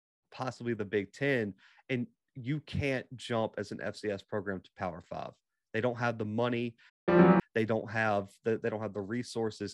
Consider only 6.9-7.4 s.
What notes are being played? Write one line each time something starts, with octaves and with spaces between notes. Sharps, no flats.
F3 G3
E3 F#3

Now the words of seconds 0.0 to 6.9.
possibly the Big Ten, and you can't jump as an FCS program to Power Five. They don't have the money.